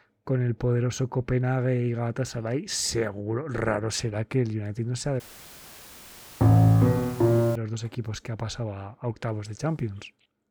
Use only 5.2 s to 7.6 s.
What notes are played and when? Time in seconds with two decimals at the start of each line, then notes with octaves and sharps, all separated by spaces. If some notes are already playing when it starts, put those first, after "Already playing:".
6.41 A1
6.81 B2
7.20 A#2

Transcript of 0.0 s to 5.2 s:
con el poderoso Copenhague y Galatasaray, seguro, raro será que el United no sea de